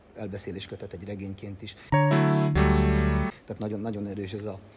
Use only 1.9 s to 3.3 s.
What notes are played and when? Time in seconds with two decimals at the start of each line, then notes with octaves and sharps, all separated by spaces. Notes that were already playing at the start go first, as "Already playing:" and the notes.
1.92 D3 C#5 A#5
2.11 F#3 A3 E4
2.55 D2 F#3 G3 A3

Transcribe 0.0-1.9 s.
elbeszélés kötet egy regényként is.